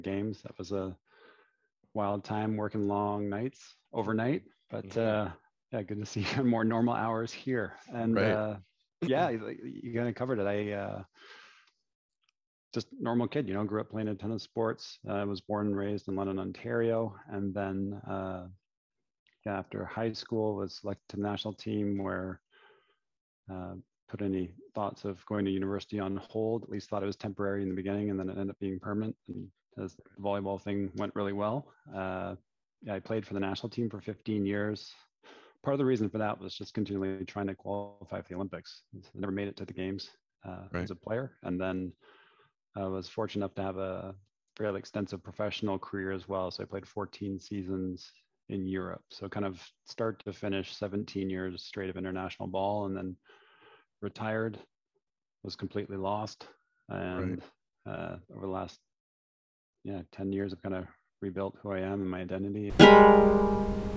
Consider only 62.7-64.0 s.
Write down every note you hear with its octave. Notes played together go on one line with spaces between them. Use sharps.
G3 G#3 A#4 B5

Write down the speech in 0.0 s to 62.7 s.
games. That was a wild time working long nights overnight, but mm-hmm. uh, yeah, good to see you in more normal hours here. And right. uh, yeah, you kind of covered it. I uh, just normal kid, you know, grew up playing a ton of sports. I uh, was born and raised in London, Ontario. And then uh, after high school was selected to the national team where uh, put any thoughts of going to university on hold, at least thought it was temporary in the beginning and then it ended up being permanent. And as the volleyball thing went really well, uh, yeah, I played for the national team for 15 years. Part of the reason for that was just continually trying to qualify for the Olympics. I never made it to the games uh, right. as a player. And then I was fortunate enough to have a fairly extensive professional career as well. So I played 14 seasons in Europe. So kind of start to finish 17 years straight of international ball and then retired, was completely lost. And right. uh, over the last, yeah, 10 years, I've kind of rebuilt who I am and my identity